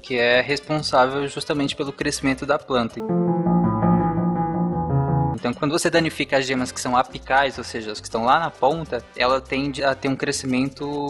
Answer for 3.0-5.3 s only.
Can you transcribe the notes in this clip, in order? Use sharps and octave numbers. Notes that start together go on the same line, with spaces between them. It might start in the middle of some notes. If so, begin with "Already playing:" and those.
Already playing: A3
F3
E3
A#1
A2
A#1
E3
A#1
E3
A#1
E2
C#3
E2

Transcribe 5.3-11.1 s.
Então, quando você danifica as gemas que são apicais, ou seja, as que estão lá na ponta, ela tende a ter um crescimento